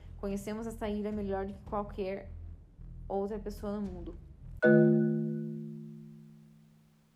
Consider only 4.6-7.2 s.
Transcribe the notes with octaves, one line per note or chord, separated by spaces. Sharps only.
D#3 A3 F4 B4 D#5 F#6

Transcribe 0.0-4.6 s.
Conhecemos esta ilha melhor do que qualquer outra pessoa no mundo.